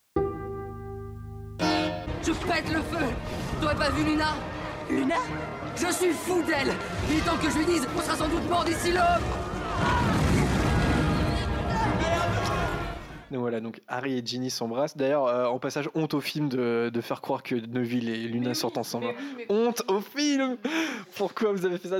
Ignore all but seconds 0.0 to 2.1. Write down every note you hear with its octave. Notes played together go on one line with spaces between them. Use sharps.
G#1 D#2 G4
F2 D#4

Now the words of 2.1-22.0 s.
Je pète le feu. T'aurais pas vu Luna? Luna? Je suis fou d'elle. Il est temps que je lui dise On sera sans doute mort d'ici là. Donc voilà, donc Harry et Ginny s'embrassent. D'ailleurs, euh, en passage, honte au film de, de faire croire que Neville et Luna sortent ensemble. Honte au film. Pourquoi vous avez fait ça?